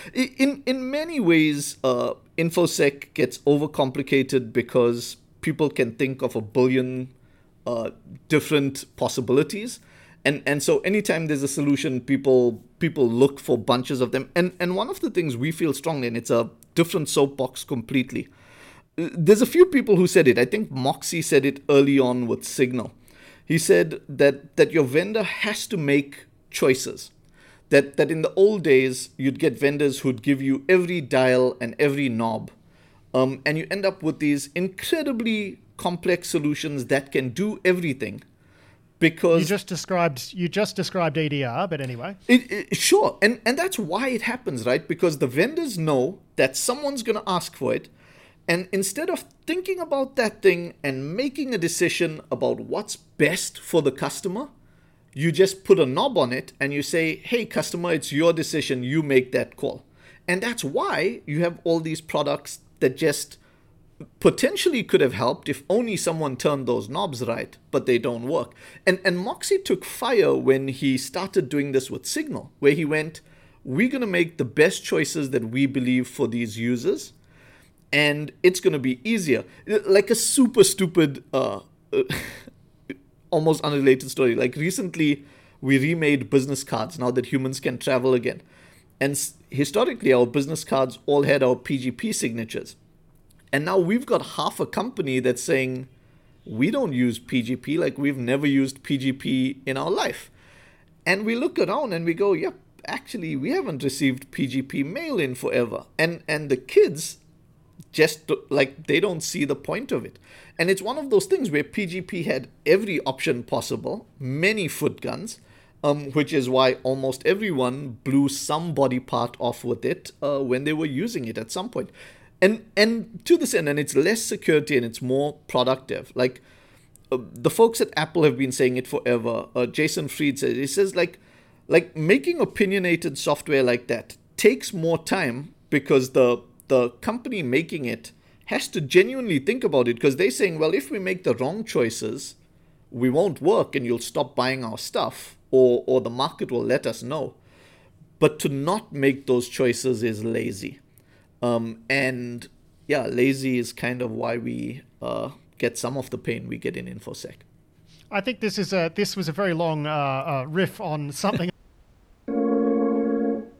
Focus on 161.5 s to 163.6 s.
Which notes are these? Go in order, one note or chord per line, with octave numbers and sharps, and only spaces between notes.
A3 A#3 C#4 F4 C#5